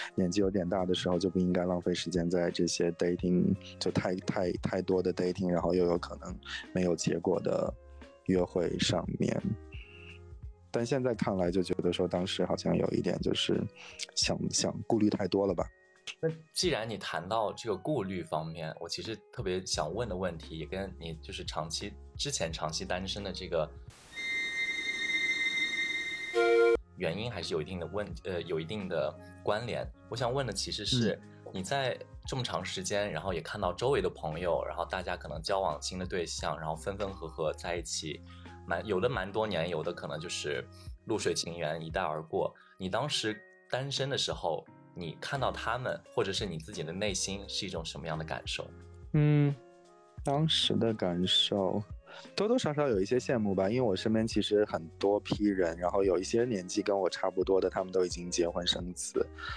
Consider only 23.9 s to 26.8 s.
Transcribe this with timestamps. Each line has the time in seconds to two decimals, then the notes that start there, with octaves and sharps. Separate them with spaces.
24.14 A#6 C7
26.35 F4 A#4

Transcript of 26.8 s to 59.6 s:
原因还是有一定的问呃有一定的关联。我想问的其实是你在这么长时间，然后也看到周围的朋友，然后大家可能交往新的对象，然后分分合合在一起，蛮有的蛮多年，有的可能就是露水情缘一带而过。你当时。单身的时候，你看到他们，或者是你自己的内心是一种什么样的感受？嗯，当时的感受多多少少有一些羡慕吧，因为我身边其实很多批人，然后有一些年纪跟我差不多的，他们都已经结婚生子，